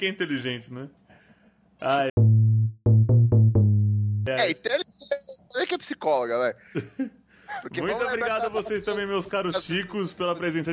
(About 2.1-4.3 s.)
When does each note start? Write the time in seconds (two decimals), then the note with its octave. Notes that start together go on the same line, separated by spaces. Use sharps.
2.17 A2
2.86 A2
3.09 A#2
3.32 A2
3.55 G#2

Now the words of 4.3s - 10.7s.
É, ai. inteligente. Ainda que é psicóloga, velho. Muito obrigado a vocês também, meus caros chicos, pela presença